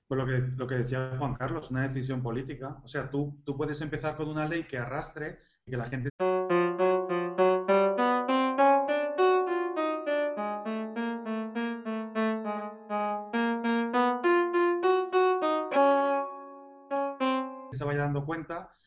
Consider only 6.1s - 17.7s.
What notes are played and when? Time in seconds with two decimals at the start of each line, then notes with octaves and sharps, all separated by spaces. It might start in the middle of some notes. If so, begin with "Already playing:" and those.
6.20 F#3
6.50 F3
6.80 F#3
7.10 F3
7.39 F#3
7.69 G3
7.98 B3
8.29 C4
8.58 C#4
8.88 D4
9.18 F#4
9.47 F4
9.77 D#4
10.07 D4
10.37 G#3
10.66 A3
10.97 A#3
11.26 A3
11.56 A#3
11.86 A3
12.16 A3
12.45 G#3
12.90 G#3
13.34 A#3
13.64 A#3
13.94 B3
14.24 F4
14.54 F4
14.83 F#4
15.13 F#4
15.42 D#4
15.72 C#4
16.91 C#4
17.21 C4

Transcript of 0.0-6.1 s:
Pues lo que, lo que decía Juan Carlos, una decisión política. O sea, tú, tú puedes empezar con una ley que arrastre y que la gente